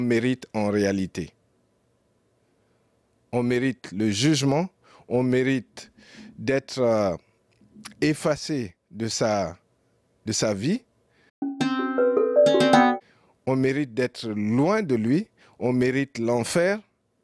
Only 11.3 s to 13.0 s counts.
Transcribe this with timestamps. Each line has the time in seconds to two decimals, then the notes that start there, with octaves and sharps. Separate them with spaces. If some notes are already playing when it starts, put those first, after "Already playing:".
11.42 C#4
11.61 C4 C#4
11.79 F#4
11.98 B4
12.17 A4
12.36 D5
12.46 C#4
12.54 F#4
12.60 C4
12.73 B3 G5